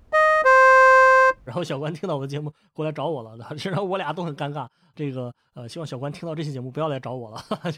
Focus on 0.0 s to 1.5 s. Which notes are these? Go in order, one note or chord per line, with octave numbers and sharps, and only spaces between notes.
D#5
C5